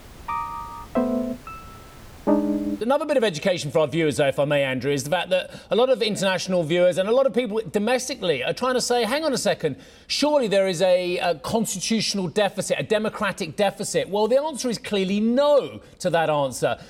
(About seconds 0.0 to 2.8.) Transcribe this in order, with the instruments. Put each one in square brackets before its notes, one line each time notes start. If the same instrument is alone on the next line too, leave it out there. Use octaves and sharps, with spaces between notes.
[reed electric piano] A#5 D6 D#6
A3 B3 C5 E5
E6
G#3 D4 D#4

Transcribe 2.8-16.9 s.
Another bit of education for our viewers, though, if I may, Andrew, is the fact that a lot of international viewers and a lot of people domestically are trying to say, hang on a second, surely there is a, a constitutional deficit, a democratic deficit. Well, the answer is clearly no to that answer.